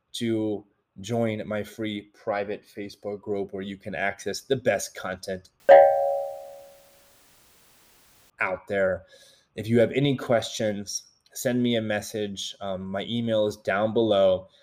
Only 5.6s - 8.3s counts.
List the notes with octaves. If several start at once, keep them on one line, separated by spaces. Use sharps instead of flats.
C#5 D#5 F5 G5